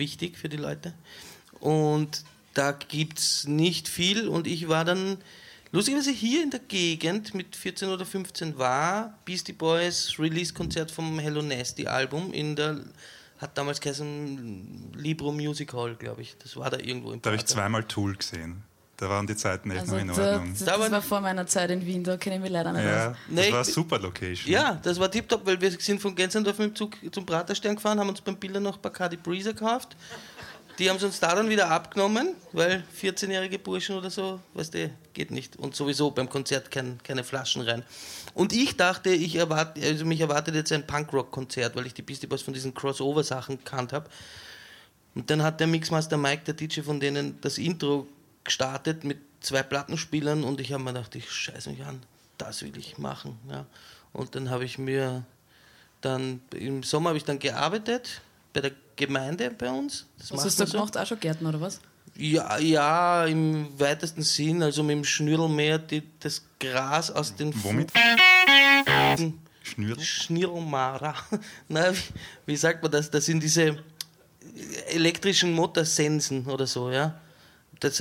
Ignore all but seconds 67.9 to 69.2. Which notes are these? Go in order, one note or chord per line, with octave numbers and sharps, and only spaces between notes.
A#3
F#4
C#4
C#2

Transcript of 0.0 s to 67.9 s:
wichtig für die Leute. Und da gibt es nicht viel. Und ich war dann, lustigerweise hier in der Gegend mit 14 oder 15 war Beastie Boys Release-Konzert vom Hello Nasty Album in der, hat damals geheißen Libro Music Hall, glaube ich. Das war da irgendwo im Da habe ich zweimal Tool gesehen. Da waren die Zeiten echt Also noch in da, Ordnung. das, Da das war- vor meiner Zeit in Wien, da kenne ich mich leider nicht Ja, aus. das Nee, war eine super Location. Ja, das war tipptopp, weil wir sind von Gänserndorf mit dem Zug zum Praterstern gefahren, haben uns beim Bilder noch Bacardi Breezer gekauft. Die haben sie uns da dann wieder abgenommen, weil 14-jährige Burschen oder so, weißt du, geht nicht. Und sowieso beim Konzert kein, keine Flaschen rein. Und ich dachte, ich erwarte, also mich erwartet jetzt ein Punkrock-Konzert, weil ich die Beastie Boys von diesen Crossover-Sachen gekannt habe. Und dann hat der Mixmaster Mike, der DJ von denen, das Intro gestartet mit zwei Plattenspielern und ich habe mir gedacht, ich scheiße mich an, das will ich machen. Ja. Und dann habe ich mir dann, im Sommer habe ich dann gearbeitet bei der Gemeinde bei uns. Das Was macht hast du so. gemacht? Auch schon Gärtner oder was? Ja, ja, im weitesten Sinn, also mit dem Schnürlmäher die, das Gras aus den Womit?